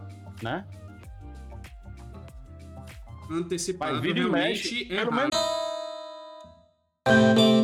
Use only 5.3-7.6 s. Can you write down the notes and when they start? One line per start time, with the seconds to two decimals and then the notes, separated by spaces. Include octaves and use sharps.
5.32 D#4 E4
7.06 A2 C3 G5 G6
7.37 C3 A3 D6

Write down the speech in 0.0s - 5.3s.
Né? Antecipado realmente mexe, é pelo raro.